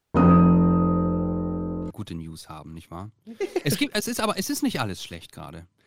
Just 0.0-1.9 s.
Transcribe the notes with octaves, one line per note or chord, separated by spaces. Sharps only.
F1 C4 D#6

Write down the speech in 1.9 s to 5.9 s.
gute News haben, nicht wahr? Es gibt, es ist aber, es ist nicht alles schlecht gerade.